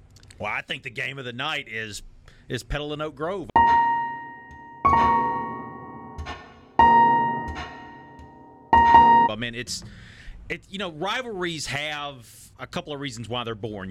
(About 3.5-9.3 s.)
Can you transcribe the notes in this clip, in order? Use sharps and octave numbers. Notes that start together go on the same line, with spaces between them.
A#5
C#6
A#5
C#6
A#5
A#5
A#5